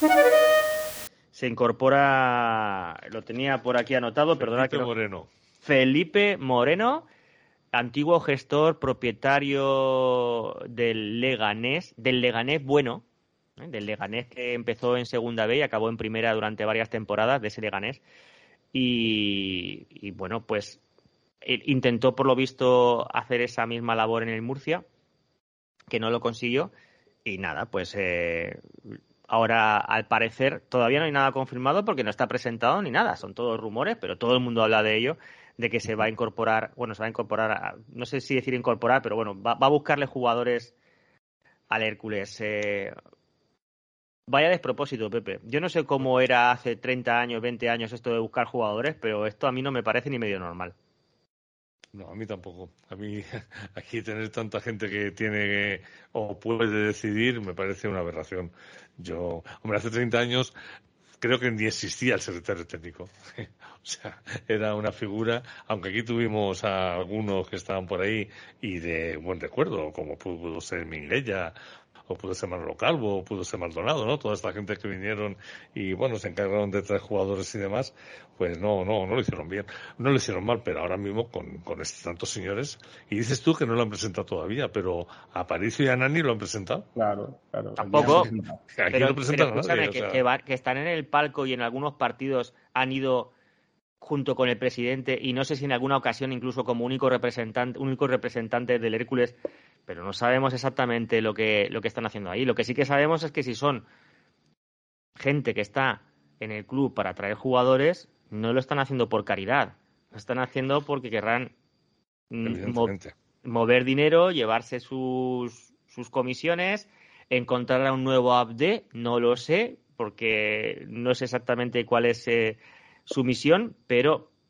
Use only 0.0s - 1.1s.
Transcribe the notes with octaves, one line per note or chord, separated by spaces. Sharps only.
D#4
F#5
D5
B4
D#5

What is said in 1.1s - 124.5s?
se incorpora, lo tenía por aquí anotado, perdona que Felipe no- Moreno. Felipe Moreno, antiguo gestor, propietario del Leganés, del Leganés bueno, ¿eh? del Leganés que empezó en segunda B y acabó en primera durante varias temporadas de ese Leganés. Y, y, bueno, pues intentó por lo visto hacer esa misma labor en el Murcia, que no lo consiguió. Y nada, pues eh, ahora, al parecer, todavía no hay nada confirmado porque no está presentado ni nada. Son todos rumores, pero todo el mundo habla de ello, de que se va a incorporar, bueno, se va a incorporar, a- no sé si decir incorporar, pero bueno, va, a buscarle jugadores al Hércules. Eh, vaya despropósito, Pepe. Yo no sé cómo era hace 30 años, 20 años esto de buscar jugadores, pero esto a mí no me parece ni medio normal. No, a mí tampoco. A mí aquí tener tanta gente que tiene o puede decidir me parece una aberración. Yo, hombre, hace 30 años creo que ni existía el secretario técnico. O sea, era una figura, aunque aquí tuvimos a algunos que estaban por ahí y de buen recuerdo, como pudo ser Minguella, o pudo ser Manolo Calvo, o pudo ser Maldonado, ¿no? Toda esta gente que vinieron y, bueno, se encargaron de traer jugadores y demás, pues no, no, no lo hicieron bien. No lo hicieron mal, pero ahora mismo con, con estos tantos señores, y dices tú que no lo han presentado todavía, pero a Paricio y a Nani lo han presentado. Claro, claro. Tampoco. Aquí pero, no presentan pero nadie. o que, sea, que va- que están en el palco y en algunos partidos han ido junto con el presidente y no sé si en alguna ocasión incluso como único representante, único representante del Hércules, pero no sabemos exactamente lo que, lo que están haciendo ahí. Lo que sí que sabemos es que si son gente que está en el club para traer jugadores, no lo están haciendo por caridad, lo están haciendo porque querrán mm, mo- mover dinero, llevarse sus, sus comisiones, encontrar a un nuevo ABD, no lo sé, porque no sé exactamente cuál es eh, su misión, pero